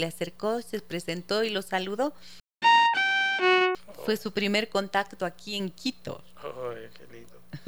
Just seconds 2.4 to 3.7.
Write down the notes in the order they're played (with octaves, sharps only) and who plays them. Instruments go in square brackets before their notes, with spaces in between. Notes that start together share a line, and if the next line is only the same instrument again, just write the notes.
[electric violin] A#5
G5
F#4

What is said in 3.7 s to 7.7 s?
Fue su primer contacto aquí en Quito. Ay, qué lindo.